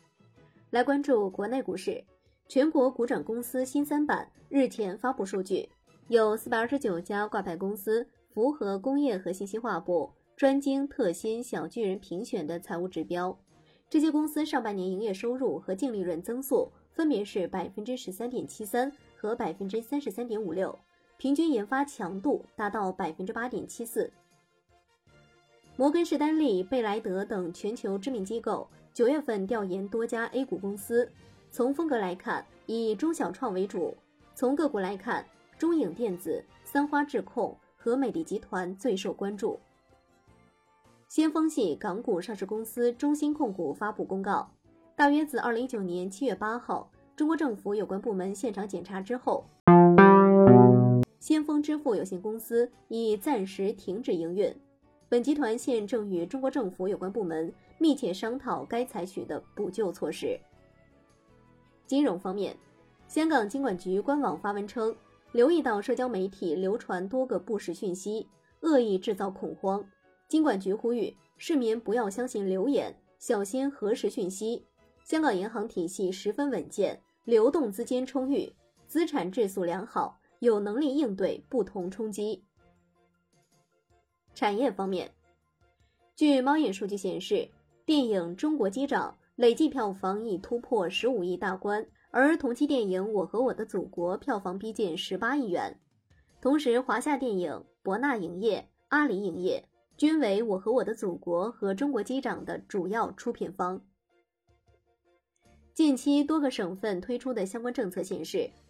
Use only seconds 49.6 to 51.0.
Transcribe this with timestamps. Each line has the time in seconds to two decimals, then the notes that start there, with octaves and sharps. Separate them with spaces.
49.68 F3
49.98 G3
50.47 B2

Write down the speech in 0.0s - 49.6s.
来关注国内股市，全国股转公司新三板日前发布数据，有四百二十九家挂牌公司符合工业和信息化部专精特新小巨人评选的财务指标，这些公司上半年营业收入和净利润增速。分别是百分之十三点七三和百分之三十三点五六，平均研发强度达到百分之八点七四。摩根士丹利、贝莱德等全球知名机构九月份调研多家 A 股公司，从风格来看，以中小创为主；从个股来看，中影电子、三花智控和美的集团最受关注。先锋系港股上市公司中芯控股发布公告。大约自二零一九年七月八号，中国政府有关部门现场检查之后，